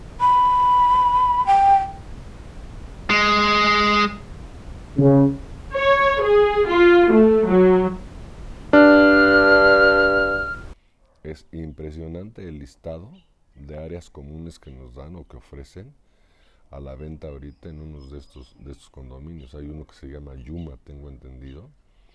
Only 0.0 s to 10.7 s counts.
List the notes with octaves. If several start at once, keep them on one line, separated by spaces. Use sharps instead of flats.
B5
G5
G#3
C#3
C#5
G#4
F4
A3
F#3
G2 D4 F6